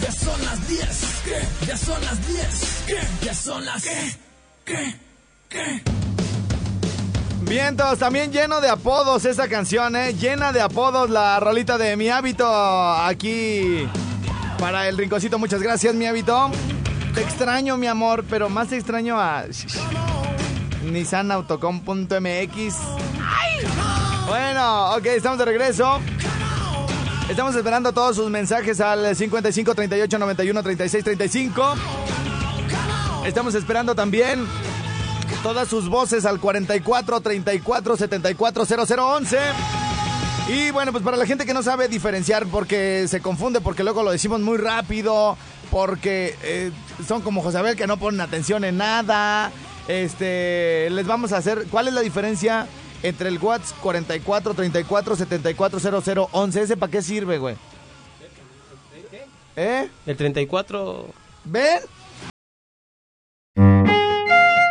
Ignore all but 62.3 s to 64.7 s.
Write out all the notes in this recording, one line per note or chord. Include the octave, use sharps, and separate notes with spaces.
G2
G#4
F5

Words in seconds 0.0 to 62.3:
Ya son las 10. ¿Qué? Ya son las 10. ¿Qué? Ya son las ¿Qué? ¿Qué? ¿Qué? Vientos, también lleno de apodos esta canción, ¿eh? Llena de apodos la rolita de mi hábito aquí para el rinconcito. Muchas gracias, mi hábito. Te extraño, mi amor, pero más extraño a nissanautocom.mx. Bueno, ok, estamos de regreso. Estamos esperando todos sus mensajes al 55 38 91 36 35. Estamos esperando también todas sus voces al 44 34 74 0011. Y bueno, pues para la gente que no sabe diferenciar porque se confunde, porque luego lo decimos muy rápido, porque eh, son como Josabel que no ponen atención en nada. Este, les vamos a hacer, ¿cuál es la diferencia entre el WhatsApp 44 34 74 0011? ¿Ese para qué sirve, güey? ¿Eh? El 34 ¿Ven?